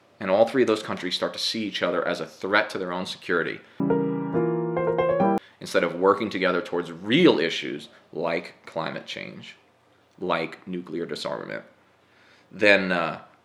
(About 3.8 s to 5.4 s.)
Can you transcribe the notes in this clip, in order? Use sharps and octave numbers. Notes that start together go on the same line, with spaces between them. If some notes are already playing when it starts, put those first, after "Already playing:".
Already playing: C#3 E3 G3
A#4
E3 A#3 F4
C5
A#4
C5
C#5
G3 A#3 E4 G5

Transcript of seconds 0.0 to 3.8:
and all three of those countries start to see each other as a threat to their own security,